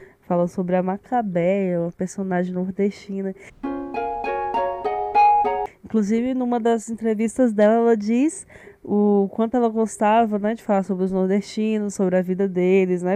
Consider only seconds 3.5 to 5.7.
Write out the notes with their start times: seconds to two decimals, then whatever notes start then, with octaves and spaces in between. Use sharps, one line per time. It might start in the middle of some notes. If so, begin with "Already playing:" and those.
3.63 C#4 F4 C5
3.94 A#4 F5 G#5
4.24 F#4 A#4 C#5 G#5
4.54 F#4 C#5 F5 A#5
4.84 G#4 D#5 F#5
5.14 A#4 F5 G#5
5.44 G#4 C#5 F#5 A#5